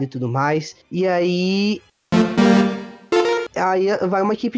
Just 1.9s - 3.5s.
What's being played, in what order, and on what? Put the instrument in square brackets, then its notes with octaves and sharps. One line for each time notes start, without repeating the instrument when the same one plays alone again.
[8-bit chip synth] F3 A3
G3 A#3
F4 A4
A#4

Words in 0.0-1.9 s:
e tudo mais. E aí